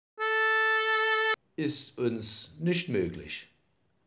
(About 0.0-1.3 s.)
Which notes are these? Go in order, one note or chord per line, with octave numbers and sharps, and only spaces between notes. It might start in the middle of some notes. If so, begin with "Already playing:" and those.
A4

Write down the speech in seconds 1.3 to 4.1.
ist uns nicht möglich.